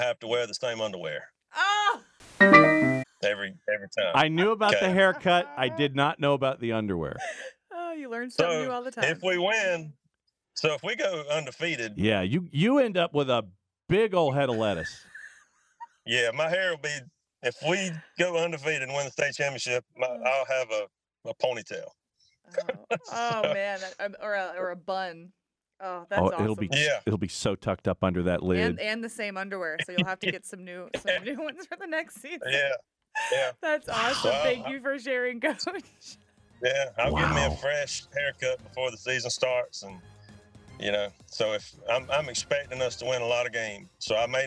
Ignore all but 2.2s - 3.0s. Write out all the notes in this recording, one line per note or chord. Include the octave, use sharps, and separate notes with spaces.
G3 A#6
D#3 D5 D6 B6 D7
D#4
C3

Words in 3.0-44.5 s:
every every time. I knew about the haircut. I did not know about the underwear. oh, you learn something new all the time. if we win, so if we go undefeated, Yeah, you you end up with a big old head of lettuce. yeah, my hair will be. If we go undefeated and win the state championship, my, I'll have a, a ponytail. Oh, oh, man, um, or a, or a bun. Oh, that's oh, awesome. it'll be Yeah. it'll be so tucked up under that lid. and and the same underwear, so you'll have to get some new some new ones for the next season. Yeah, yeah, That's awesome. Wow. Thank you for sharing, coach. yeah. I'll give me a fresh haircut before the season starts, and you know, so if I'm, I'm expecting us to win a lot of games, so I may